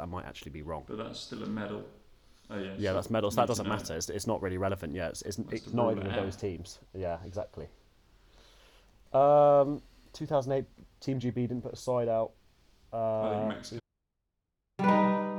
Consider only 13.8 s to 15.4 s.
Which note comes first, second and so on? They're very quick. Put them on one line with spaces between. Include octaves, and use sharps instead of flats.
G3 B4 D#4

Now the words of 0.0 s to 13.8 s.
that might actually be wrong. but that's still a medal. Oh yeah. Yeah, so that's medals. That doesn't matter. It's, it's not really relevant. Yeah, it's, it's, it's ruled neither of those teams. Yeah, exactly. Um, 2008 Team GB didn't put a side out. Uh, think Mexico